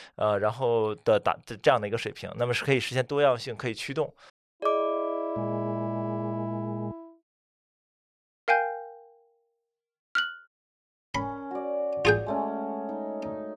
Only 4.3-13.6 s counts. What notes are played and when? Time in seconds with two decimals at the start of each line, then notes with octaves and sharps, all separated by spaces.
4.62 E4 G#4 D5 D#5 D6
5.36 A#2 G#3
8.48 A#4 F5 G5 G#5 G6
10.15 F6 F#6 F#7
11.15 C#4 A#4 B5
11.51 F#4 D5
12.05 F4 G#4 G5
12.27 G#3 A3 C#4
12.89 D#4
13.22 D#4